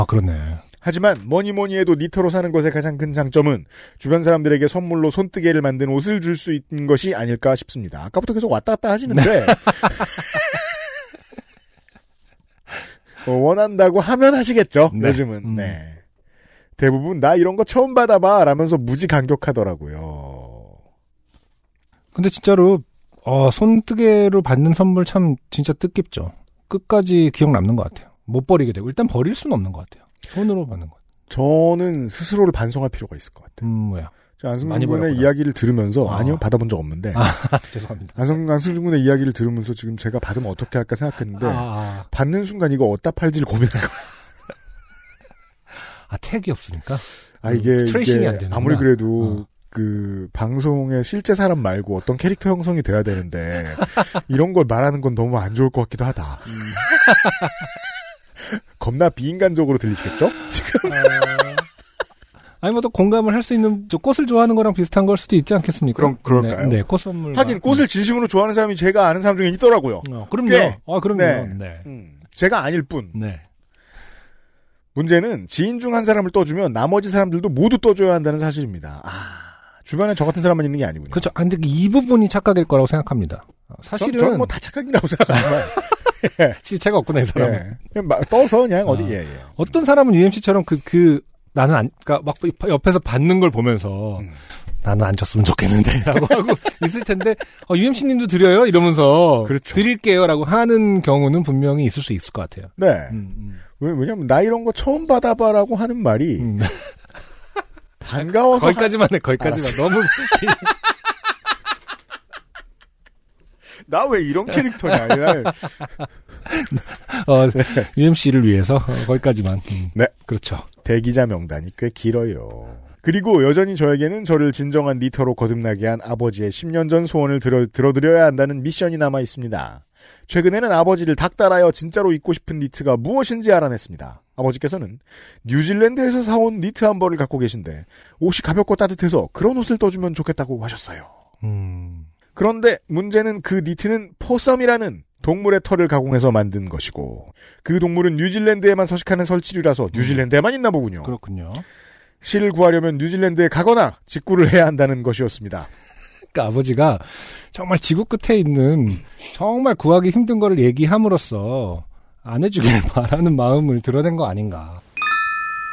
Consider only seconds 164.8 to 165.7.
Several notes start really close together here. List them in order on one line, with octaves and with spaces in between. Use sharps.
D#7 D#6 A6 E6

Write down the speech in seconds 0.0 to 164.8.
그러네. 하지만 뭐니 뭐니 해도 니터로 사는 것의 가장 큰 장점은 주변 사람들에게 선물로 손뜨개를 만든 옷을 줄수 있는 것이 아닐까 싶습니다. 아까부터 계속 왔다 갔다 하시는데 어, 원한다고 하면 하시겠죠. 네. 요즘은 음. 네. 대부분 나 이런 거 처음 받아봐 라면서 무지 감격하더라고요. 근데 진짜로 어, 손뜨개로 받는 선물 참 진짜 뜻깊죠. 끝까지 기억 남는 것 같아요. 못 버리게 되고 일단 버릴 수는 없는 것 같아요. 손으로 받는 것. 저는 스스로를 반성할 필요가 있을 것 같아요. 음 뭐야? 저 안승준 군의 버렸구나. 이야기를 들으면서 아. 아니요 받아본 적 없는데 아, 죄송합니다. 안성, 안승준 군의 이야기를 들으면서 지금 제가 받으면 어떻게 할까 생각했는데 아, 아, 받는 순간 이거 어디다 팔지를 고민한 거예요. 아, 택이 없으니까. 아 이게, 트레이싱이 이게. 아무리 그래도 어. 그 방송에 실제 사람 말고 어떤 캐릭터 형성이 돼야 되는데 이런 걸 말하는 건 너무 안 좋을 것 같기도 하다. 음. 겁나 비인간적으로 들리시겠죠? 지금 아니 뭐또 공감을 할수 있는 저 꽃을 좋아하는 거랑 비슷한 걸 수도 있지 않겠습니까? 그럼 그럴까요? 네, 네, 꽃 선물. 하긴 꽃을 진심으로 좋아하는 사람이 제가 아는 사람 중에 있더라고요. 어, 그럼요. 꽤. 아, 그럼요. 네. 네. 음, 제가 아닐 뿐. 네. 문제는 지인 중한 사람을 떠주면 나머지 사람들도 모두 떠줘야 한다는 사실입니다. 아, 주변에 저 같은 사람만 있는 게 아니군요. 그렇죠. 아, 근데 이 부분이 착각일 거라고 생각합니다. 어, 전- 사실은 저는 뭐다 착각이라고 생각하지만 실체가 없구나 이 사람은. 예. 그냥 막 떠서 그냥 어디 아. 예, 예. 어떤 사람은 UMC처럼 그, 그, 나는 안, 그니까 막 옆에서 받는 걸 보면서 음. 나는 안 줬으면 좋겠는데 라고 하고 있을 텐데, 어, UMC 님도 드려요? 이러면서. 그렇죠. 드릴게요 라고 하는 경우는 분명히 있을 수 있을 것 같아요. 네. 음, 왜, 왜냐면 나 이런 거 처음 받아봐라고 하는 말이 음. 음. 반가워서 거기까지만 해, 거기까지만. 너무. 나왜 이런 캐릭터냐. 날 어, UMC를 위해서 어, 거기까지만. 음. 네. 그렇죠. 대기자 명단이 꽤 길어요. 그리고 여전히 저에게는 저를 진정한 니터로 거듭나게 한 아버지의 10년 전 소원을 들어, 들어드려야 한다는 미션이 남아 있습니다. 최근에는 아버지를 닥달하여 진짜로 입고 싶은 니트가 무엇인지 알아냈습니다. 아버지께서는 뉴질랜드에서 사온 니트 한 벌을 갖고 계신데 옷이 가볍고 따뜻해서 그런 옷을 떠주면 좋겠다고 하셨어요. 음. 그런데 문제는 그 니트는 possum이라는 동물의 털을 가공해서 만든 것이고 그 동물은 뉴질랜드에만 서식하는 설치류라서 뉴질랜드에만 있나 보군요. 그렇군요. 실을 구하려면 뉴질랜드에 가거나 직구를 해야 한다는 것이었습니다. 그러니까 아버지가 정말 지구 끝에 있는 정말 구하기 힘든 거를 얘기함으로써 안 해주길 바라는 마음을 드러낸 거 아닌가.